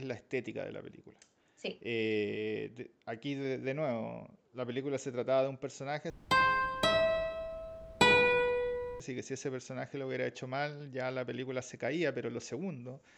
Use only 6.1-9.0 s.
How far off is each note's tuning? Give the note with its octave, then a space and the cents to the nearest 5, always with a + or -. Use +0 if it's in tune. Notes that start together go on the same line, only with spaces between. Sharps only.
C5 +5
E5 -20
B4 -15